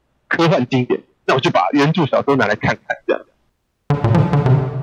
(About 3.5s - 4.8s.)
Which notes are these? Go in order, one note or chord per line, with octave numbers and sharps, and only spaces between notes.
D3
A#2
F3
D3
D3
C3
D3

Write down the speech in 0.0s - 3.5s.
科幻经典，那我就把原著小说拿来看看，这样。